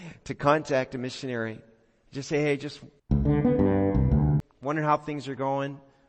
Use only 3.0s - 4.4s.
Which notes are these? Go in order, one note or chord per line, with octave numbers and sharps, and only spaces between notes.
C#2
D3
B3
G2
C2
D2